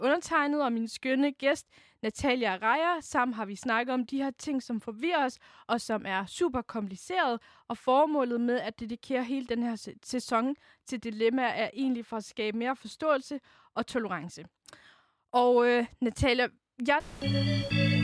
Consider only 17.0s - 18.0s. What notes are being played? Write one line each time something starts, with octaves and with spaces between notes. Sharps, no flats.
A2 G3 C#4 C#5
C#5
D5
C#5
A2 E3 A3 D4 C#5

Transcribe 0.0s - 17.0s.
undertegnet og min skønne gæst, Natalia Rejer. Sammen har vi snakket om de her ting, som forvirrer os, og som er super kompliceret. Og formålet med at dedikere hele den her sæson til dilemmaer er egentlig for at skabe mere forståelse og tolerance. Og øh, Natalia, jeg